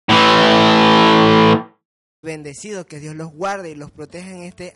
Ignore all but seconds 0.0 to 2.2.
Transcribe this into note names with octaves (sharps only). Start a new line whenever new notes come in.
A2 E3